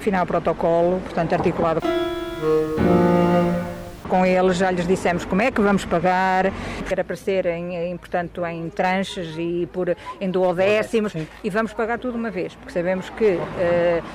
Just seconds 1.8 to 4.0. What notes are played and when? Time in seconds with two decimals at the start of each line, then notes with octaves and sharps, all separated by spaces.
1.82 E4 F4
2.36 D#3
2.77 G2 A#2 F3 F#3